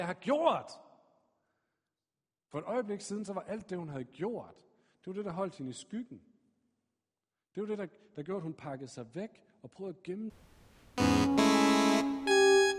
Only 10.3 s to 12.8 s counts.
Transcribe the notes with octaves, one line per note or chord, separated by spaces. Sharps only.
E2 G#2 B3 C#4
G#3 A3 E4
G4 G#5 G#6